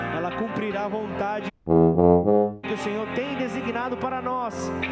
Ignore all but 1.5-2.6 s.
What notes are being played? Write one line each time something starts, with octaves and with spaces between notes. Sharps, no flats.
E2
F2
G#2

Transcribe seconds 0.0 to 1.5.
ela cumprirá a vontade